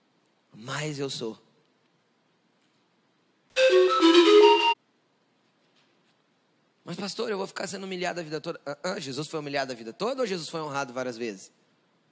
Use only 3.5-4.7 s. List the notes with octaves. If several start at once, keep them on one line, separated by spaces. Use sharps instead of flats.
C5
F#4
E6
E4
F4
G#4
A#5
A#5